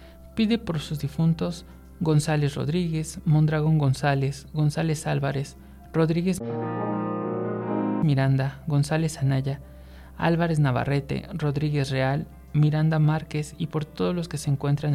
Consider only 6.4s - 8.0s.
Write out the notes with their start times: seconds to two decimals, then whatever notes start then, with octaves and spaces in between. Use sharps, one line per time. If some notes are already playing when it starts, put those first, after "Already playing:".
Already playing: A#2
6.50 D#3
6.62 F3
6.76 G#3 D#4
6.92 F3
7.22 A#2 F#3
7.45 G#3
7.62 A#3
7.67 G#3 C4 D#4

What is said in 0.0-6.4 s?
pide por sus difuntos González Rodríguez, Mondragón González, González Álvarez, Rodríguez